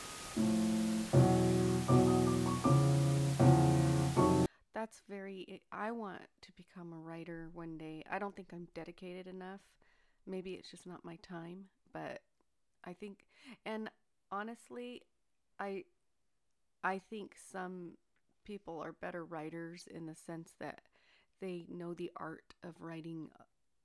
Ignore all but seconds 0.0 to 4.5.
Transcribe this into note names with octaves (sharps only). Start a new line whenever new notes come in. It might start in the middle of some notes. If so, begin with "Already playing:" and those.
Already playing: D#6
A2 F3
E2 B2 F#3
E2 B2 F#3 D6
D#6
D6
C#6
E2 C#3 F3 D6
E2 C#3 F3
F2 C3 D#3 F#3 C#6